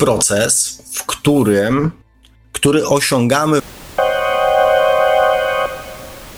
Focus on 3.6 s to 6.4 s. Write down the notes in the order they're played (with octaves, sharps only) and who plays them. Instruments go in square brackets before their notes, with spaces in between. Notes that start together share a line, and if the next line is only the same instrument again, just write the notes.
[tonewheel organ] C5 C#5 D#5 F#5 G5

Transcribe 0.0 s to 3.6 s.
proces, w którym, który osiągamy